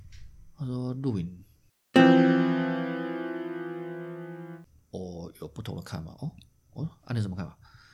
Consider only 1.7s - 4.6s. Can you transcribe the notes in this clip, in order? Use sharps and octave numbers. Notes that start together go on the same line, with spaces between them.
E3 F3 C4